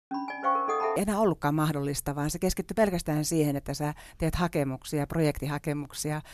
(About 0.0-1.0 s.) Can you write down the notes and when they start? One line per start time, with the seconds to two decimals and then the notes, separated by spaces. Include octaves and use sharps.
0.11 C#4 D4 B5
0.28 D5 G#5
0.43 B4 C5 D5 F5 G5 C#6
0.55 A#4
0.68 D#4 A4 D#5 F#5 D#6
0.80 A4 E5 F#5 G5 A5 B5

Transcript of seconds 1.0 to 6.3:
enää ollutkaan mahdollista, vaan se keskittyi pelkästään siihen, että sä teet hakemuksia, projektihakemuksia,